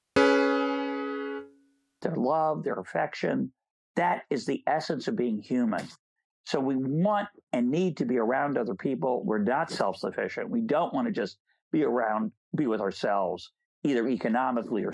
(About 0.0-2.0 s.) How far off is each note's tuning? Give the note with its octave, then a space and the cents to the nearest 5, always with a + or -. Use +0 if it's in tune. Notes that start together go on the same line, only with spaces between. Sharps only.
C#4 +0 G#4 +25 B4 -5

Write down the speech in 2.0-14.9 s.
their love, their affection. That is the essence of being human. So we want and need to be around other people. We're not self sufficient. We don't want to just be around, be with ourselves, either economically or